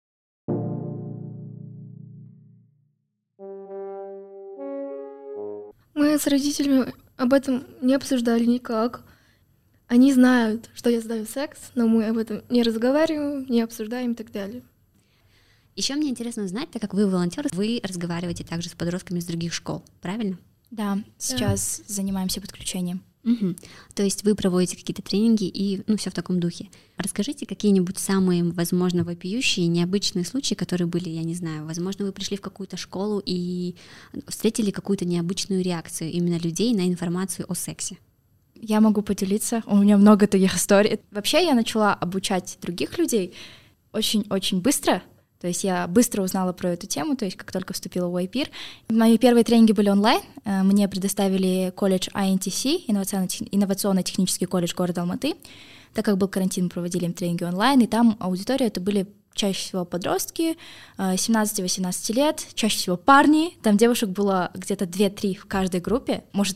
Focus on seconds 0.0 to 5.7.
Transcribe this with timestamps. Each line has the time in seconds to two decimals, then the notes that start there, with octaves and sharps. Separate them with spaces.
0.48 A#2 D3 F3 G#3
3.40 G3
3.68 G3
4.23 G4
4.57 C#4
4.90 G#4
5.36 G#2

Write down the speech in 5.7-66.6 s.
Мы с родителями об этом не обсуждали никак. Они знают, что я сдаю секс, но мы об этом не разговариваем, не обсуждаем и так далее. Еще мне интересно знать, так как вы волонтер, вы разговариваете также с подростками из других школ, правильно? Да, сейчас занимаемся подключением. Мгм. То есть вы проводите какие-то тренинги и ну все в таком духе. Расскажите какие-нибудь самые, возможно, вопиющие, необычные случаи, которые были, я не знаю, возможно, вы пришли в какую-то школу и встретили какую-то необычную реакцию именно людей на информацию о сексе. Я могу поделиться, у меня много таких историй. Вообще я начала обучать других людей очень-очень быстро, то есть я быстро узнала про эту тему, то есть как только вступила в YPIR. Мои первые тренинги были онлайн, э, мне предоставили колледж INTC, инновационно-тех- инновационно-технический колледж города Алматы. Так как был карантин, мы проводили им тренинги онлайн, и там аудитория это были чаще всего подростки, э, 17-18 лет, чаще всего парни, там девушек было где-то 2-3 в каждой группе, может